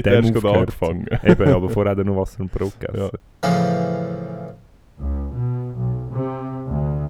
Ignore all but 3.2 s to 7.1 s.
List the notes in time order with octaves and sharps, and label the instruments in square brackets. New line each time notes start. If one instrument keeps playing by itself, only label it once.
[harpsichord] A2 C#3 E3 F3
[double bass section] C#2
B2
B1
C3
D2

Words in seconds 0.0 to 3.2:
ja mit dem angefangen. Eben, aber vorher hat er nur Wasser und Brot Ja. gegessen.